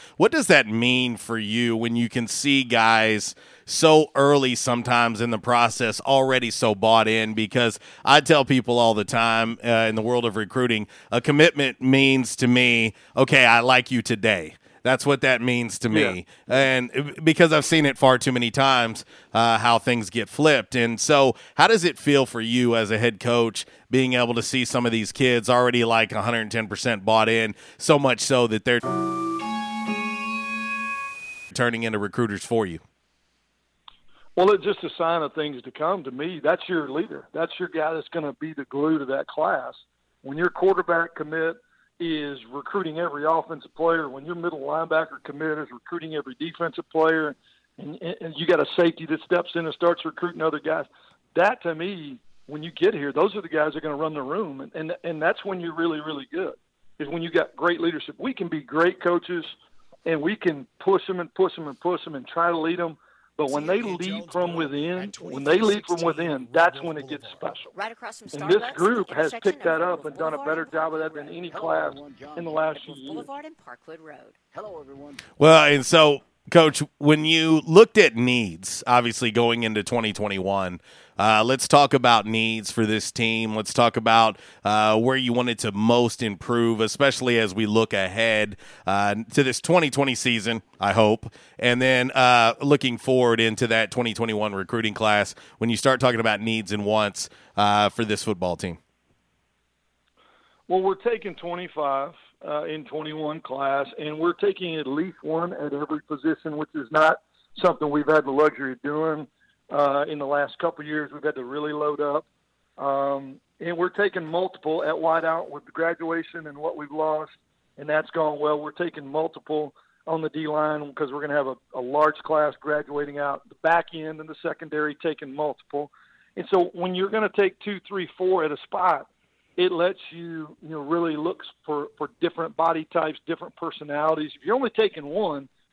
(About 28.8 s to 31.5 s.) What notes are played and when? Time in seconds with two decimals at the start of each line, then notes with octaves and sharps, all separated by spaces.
28.83 C3 F#3 E4 D6
29.41 A3 C#5 G#5
29.87 G#3 C#5 D#7